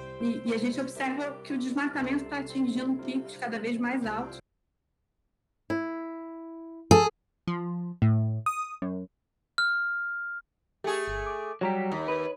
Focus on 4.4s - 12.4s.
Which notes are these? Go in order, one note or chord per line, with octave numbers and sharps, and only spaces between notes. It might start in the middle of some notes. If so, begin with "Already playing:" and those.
E4
G#4 A4
F3
A2
D#6
F#2
F6
A3 G4 G#4
G1
D6
F#3 G3 G4 C#5 A#5 B6
D#2
B4